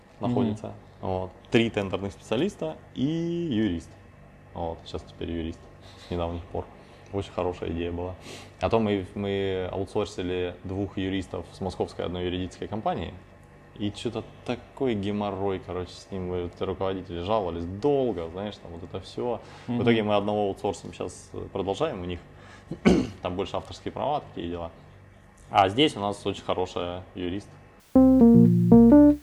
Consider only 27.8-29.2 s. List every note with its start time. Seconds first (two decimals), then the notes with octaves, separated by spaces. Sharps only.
27.95 C2 C4
28.21 A#3
28.34 A#2 F3
28.72 C2 A#3
28.92 D4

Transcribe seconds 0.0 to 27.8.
находится. Вот. Три тендерных специалиста и юрист. Вот, сейчас теперь юрист с недавних пор. Очень хорошая идея была. А то мы, мы аутсорсили двух юристов с московской одной юридической компании. И что-то такой геморрой, короче, с ним мы, вот руководители жаловались долго, знаешь, там вот это все. В итоге мы одного аутсорсим сейчас продолжаем у них. Там больше авторские права, такие дела. А здесь у нас очень хорошая юрист.